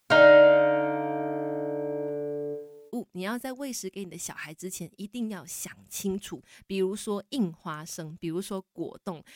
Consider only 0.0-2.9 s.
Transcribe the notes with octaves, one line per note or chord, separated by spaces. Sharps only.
D3 D#4 F5